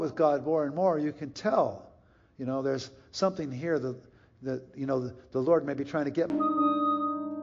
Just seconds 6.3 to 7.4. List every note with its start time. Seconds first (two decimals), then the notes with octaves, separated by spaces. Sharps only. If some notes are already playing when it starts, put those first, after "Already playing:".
Already playing: D4 D#4
6.40 D#6
6.57 D4 D#6